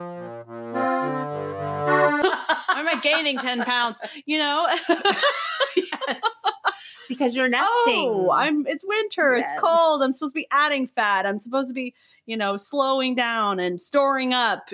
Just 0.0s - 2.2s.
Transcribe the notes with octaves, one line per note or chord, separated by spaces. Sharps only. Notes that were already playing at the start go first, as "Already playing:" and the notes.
Already playing: F3
A#2
A#2
C4 F4
D3
G2
D3
D4 F#4